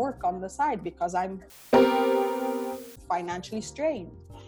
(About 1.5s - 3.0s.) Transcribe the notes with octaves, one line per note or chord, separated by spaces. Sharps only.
B3 C4 G4 A#4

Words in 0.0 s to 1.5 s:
work on the side because I'm